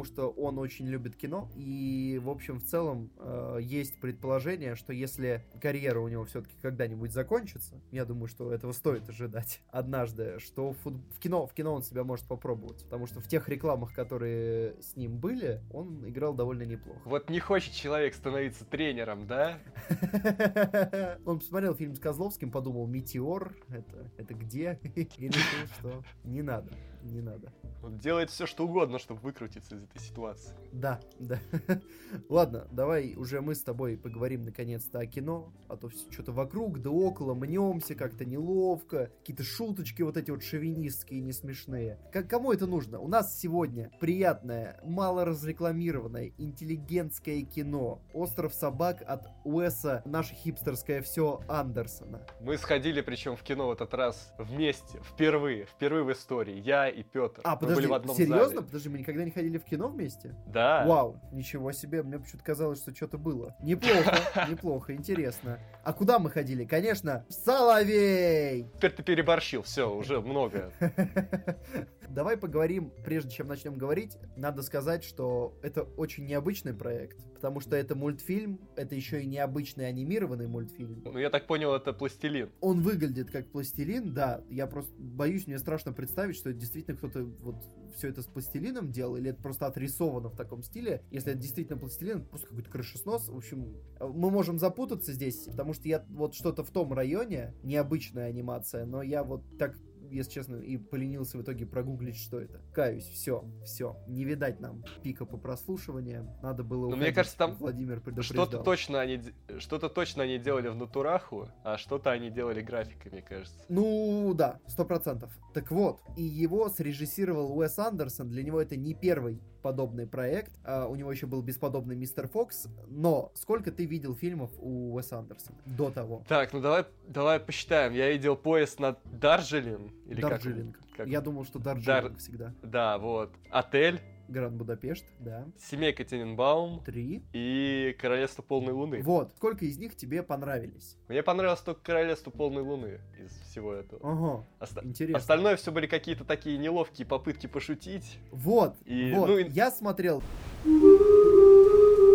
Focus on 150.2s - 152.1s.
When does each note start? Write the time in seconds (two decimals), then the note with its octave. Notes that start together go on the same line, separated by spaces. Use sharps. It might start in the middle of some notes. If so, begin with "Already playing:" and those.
150.66 D#4
150.82 G4
150.98 G#4
151.25 F4
151.31 G4
151.65 G#4
151.97 G4